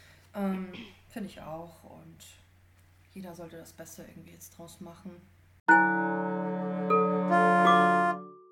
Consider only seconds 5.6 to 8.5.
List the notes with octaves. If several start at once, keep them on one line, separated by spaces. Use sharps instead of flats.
D3 F#3 E4 G#5 A#5 F#6
A4
F4
F#4 D6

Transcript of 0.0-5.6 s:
Ähm, finde ich auch. Und jeder sollte das Beste irgendwie jetzt draus machen.